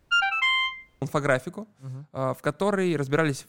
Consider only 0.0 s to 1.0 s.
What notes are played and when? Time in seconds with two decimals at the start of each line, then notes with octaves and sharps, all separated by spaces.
0.12 F6
0.22 G5
0.32 E6
0.42 C6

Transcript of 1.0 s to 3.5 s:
инфографику, uh-huh. э, в которой разбирались